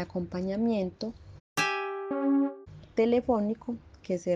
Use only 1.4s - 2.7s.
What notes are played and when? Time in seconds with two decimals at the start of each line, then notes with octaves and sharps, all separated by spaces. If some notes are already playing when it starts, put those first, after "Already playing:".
1.57 G4 E5 G#5
2.11 C#4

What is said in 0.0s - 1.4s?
acompañamiento